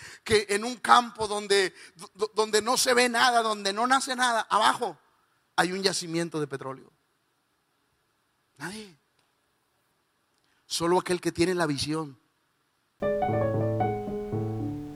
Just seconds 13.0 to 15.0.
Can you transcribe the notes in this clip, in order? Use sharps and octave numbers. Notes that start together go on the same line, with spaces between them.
G#3 D5
F#5
A2 D5
C#5
A2
D5
G#3 F#5
G#3
A2
D3